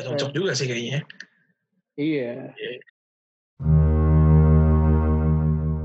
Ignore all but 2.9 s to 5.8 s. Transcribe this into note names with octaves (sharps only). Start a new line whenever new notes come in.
D#2 D#3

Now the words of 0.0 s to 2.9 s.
cocok juga sih kayaknya. Iya.